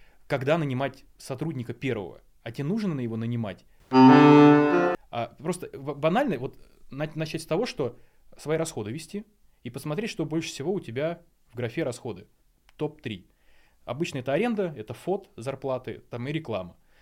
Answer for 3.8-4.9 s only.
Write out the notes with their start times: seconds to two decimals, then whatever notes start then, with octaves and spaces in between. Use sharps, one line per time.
3.93 C3
4.09 D3
4.72 F3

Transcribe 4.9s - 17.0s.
А просто банально вот начать с того, что свои расходы вести и посмотреть, что больше всего у тебя в графе расходы. Топ-3. Обычно это аренда, это фот, зарплаты, там и реклама.